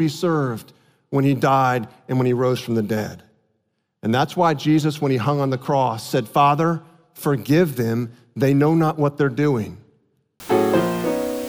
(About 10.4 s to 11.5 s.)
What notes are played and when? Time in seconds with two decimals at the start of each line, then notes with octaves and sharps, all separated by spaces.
10.49 A2 F#3 C#4 F#4 G#4 A4
10.73 A#1 F3 C5
11.04 B3 C#4 D#4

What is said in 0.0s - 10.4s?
be served when he died and when he rose from the dead. And that's why Jesus, when he hung on the cross, said, Father, forgive them. They know not what they're doing.